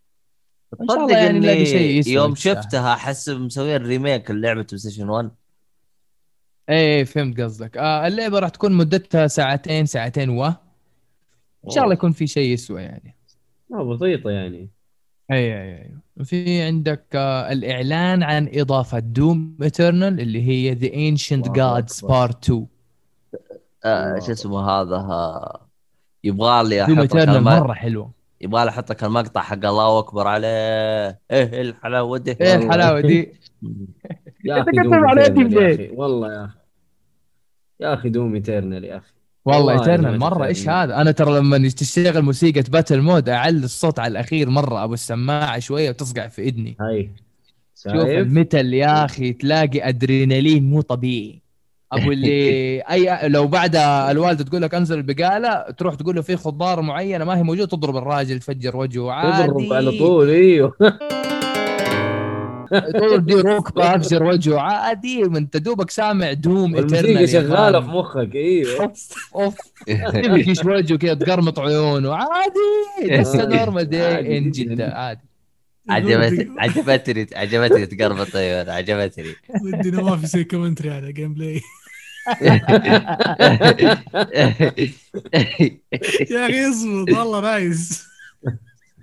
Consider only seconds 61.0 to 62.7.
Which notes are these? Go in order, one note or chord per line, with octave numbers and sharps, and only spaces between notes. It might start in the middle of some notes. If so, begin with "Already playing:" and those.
Already playing: D4
C4
C4
D4
C4
G#3
B3
G3
B2
G#2